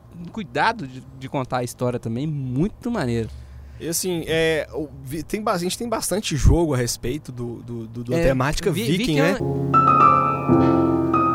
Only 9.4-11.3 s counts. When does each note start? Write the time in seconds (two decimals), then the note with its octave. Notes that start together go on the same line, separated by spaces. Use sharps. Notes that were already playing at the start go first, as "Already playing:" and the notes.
Already playing: F2 C#3 F3
9.74 E6
9.87 D#6
10.00 D6 E6
10.48 F2 C3 E3
11.14 D#6